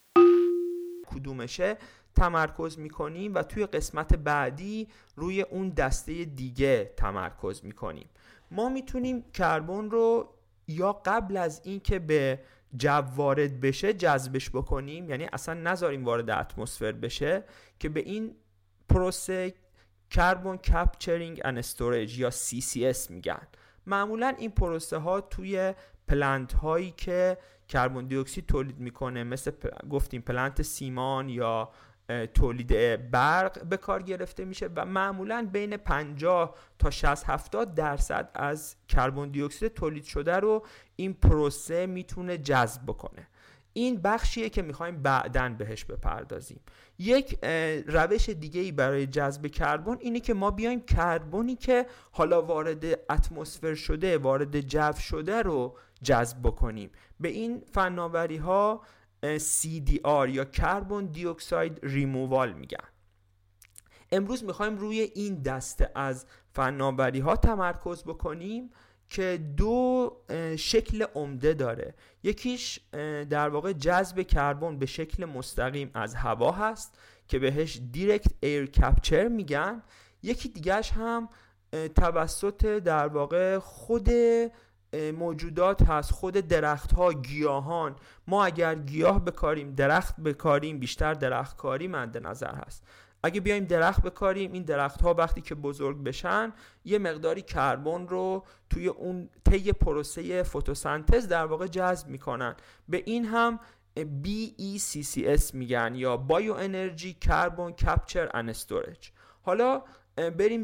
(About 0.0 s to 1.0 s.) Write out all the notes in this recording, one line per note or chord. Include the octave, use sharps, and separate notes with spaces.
F4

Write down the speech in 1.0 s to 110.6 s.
کدومشه تمرکز می‌کنیم و توی قسمت بعدی روی اون دسته دیگه تمرکز می‌کنیم. ما می‌تونیم کربن رو یا قبل از اینکه به جو وارد بشه جذبش بکنیم یعنی اصلا نذاریم وارد اتمسفر بشه که به این پروسه carbon capturing and storage یا CCS میگن. معمولا این پروسه ها توی plant هایی که کربن دی اکسید تولید می‌کنه مثل گفتیم پلنت سیمان یا تولید برق به کار گرفته میشه و معمولا بین 50 تا 60 70 درصد از کربن دی اکسید تولید شده رو این پروسه می‌تونه جذب بکنه. این بخشیه که می‌خوایم بعدا بهش بپردازیم. یک روش دیگه ای برای جذب کربن اینه که ما بیایم کربنی که حالا وارد اتمسفر شده وارد جو شده رو جذب بکنیم. به این فناوری ها CDR یا کربن دیوکساید ریمووال میگن. امروز می‌خوایم روی این دسته از فناوری ها تمرکز بکنیم که دو شکل عمده داره. یکیش در واقع جذب کربن به شکل مستقیم از هوا هست که بهش direct air capture میگن. یکی دیگهش هم توسط در واقع خود موجودات هست. خود درخت ها گیاهان. ما اگر گیاه بکاریم درخت بکاریم بیشتر درخت کاری مد نظر هست. اگه بیایم درخت بکاریم این درخت ها وقتی که بزرگ بشن یه مقداری کربن رو توی اون طی پروسه فتوسنتز در واقع جذب می‌کنن. به این هم BECCS میگن یا bioenergy carbon capture and storage حالا بریم